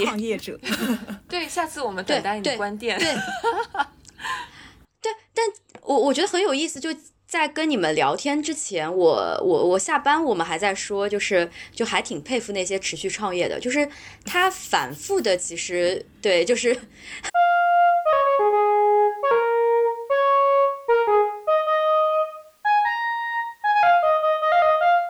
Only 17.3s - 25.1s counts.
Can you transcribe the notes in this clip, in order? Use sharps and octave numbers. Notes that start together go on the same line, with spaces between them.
F5
D#5
C#5
C#5
G#4
G#4
C#5
A#4
C#5
A#4
G#4
D#5
D#5
G#5
A#5
G#5
G#5
F5
D#5
D#5
D#5
F5
D#5
F5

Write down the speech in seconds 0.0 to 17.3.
创业者，对，下次我们等待你关店。对，对，但我我觉得很有意思，就。在跟你们聊天之前，我我我下班，我们还在说，就是就还挺佩服那些持续创业的，就是他反复的，其实对，就是